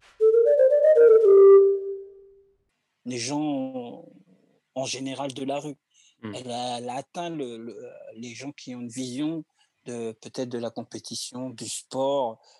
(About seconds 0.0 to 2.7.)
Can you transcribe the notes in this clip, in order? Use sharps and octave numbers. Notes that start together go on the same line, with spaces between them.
A4
A#4
D5
C5
D5
D#5
A#4
A4
A4
G4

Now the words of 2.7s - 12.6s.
les gens en général de la rue. Mmh. Elle, a, atteint le, les gens qui ont une vision de peut-être de la compétition, du sport,